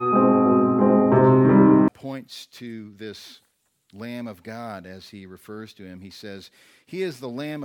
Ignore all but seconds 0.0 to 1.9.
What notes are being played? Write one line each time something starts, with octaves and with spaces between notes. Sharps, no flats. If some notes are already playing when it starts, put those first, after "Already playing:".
Already playing: B2 D#6
G#3 C4
B2
G#3 C4
C3
D#3 G3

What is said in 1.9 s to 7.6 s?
points to this Lamb of God, as he refers to him, he says, He is the Lamb